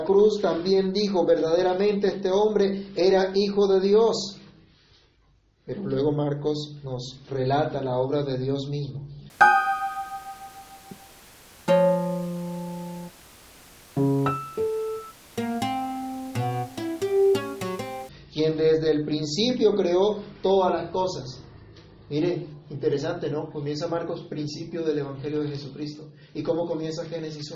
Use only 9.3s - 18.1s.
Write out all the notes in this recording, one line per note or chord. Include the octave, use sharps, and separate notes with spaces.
G5 G#5 D#6 F#6 G6
F3 C#5 D#5
C#3
E6
A4
A#3
C4
B2
E4
G4
C#4
F#3
C4